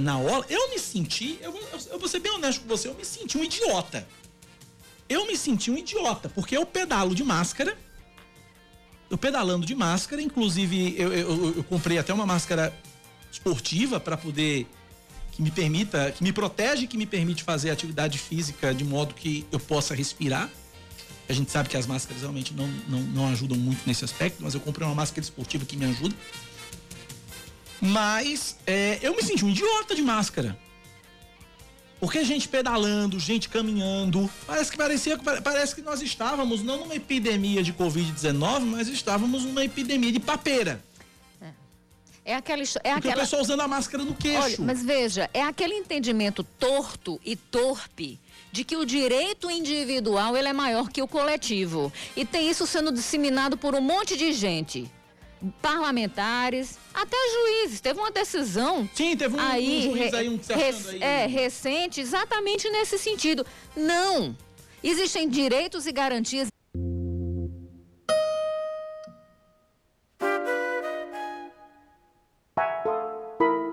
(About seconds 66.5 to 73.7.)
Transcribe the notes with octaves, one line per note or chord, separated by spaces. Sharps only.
F2
D#5
D4 F4 G4 F6
B4
D#5
G#5
E5 F#5 G#5 A#5 C#6
A4 F5 C6 D#6
E4 A#4 B5 D#6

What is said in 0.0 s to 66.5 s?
na orla, eu me senti, eu, eu vou ser bem honesto com você, eu me senti um idiota. Eu me senti um idiota, porque eu pedalo de máscara, eu pedalando de máscara, inclusive eu, eu, eu comprei até uma máscara esportiva para poder que me permita, que me protege, que me permite fazer atividade física de modo que eu possa respirar. A gente sabe que as máscaras realmente não, não, não ajudam muito nesse aspecto, mas eu comprei uma máscara esportiva que me ajuda. Mas é, eu me senti um idiota de máscara. Porque gente pedalando, gente caminhando, parece que parecia parece que nós estávamos não numa epidemia de Covid-19, mas estávamos numa epidemia de papeira. É, é aquela, é Porque aquela... o pessoal usando a máscara no queixo. Olha, mas veja, é aquele entendimento torto e torpe de que o direito individual ele é maior que o coletivo. E tem isso sendo disseminado por um monte de gente parlamentares, até juízes. Teve uma decisão. Sim, teve um, aí, um juiz aí, um que aí. É, recente, exatamente nesse sentido. Não. Existem direitos e garantias